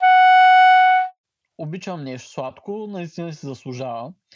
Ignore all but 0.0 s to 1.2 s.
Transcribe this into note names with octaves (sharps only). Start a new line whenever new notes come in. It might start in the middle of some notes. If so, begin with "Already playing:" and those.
F#5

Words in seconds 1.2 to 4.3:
обичам нещо сладко, наистина си заслужава.